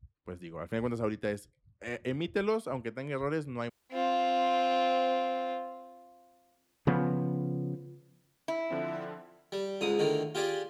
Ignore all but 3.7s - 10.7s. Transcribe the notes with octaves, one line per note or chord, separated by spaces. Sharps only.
C4 F4
C#3 F3 B3
E4
D3 F3 C4
G3
C#2 G#2 D#6
A2 D3 D#3
F4 G4 G#4 D5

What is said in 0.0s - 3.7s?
pues digo, al fin de cuentas ahorita es, eh, emítelos, aunque tenga errores, no hay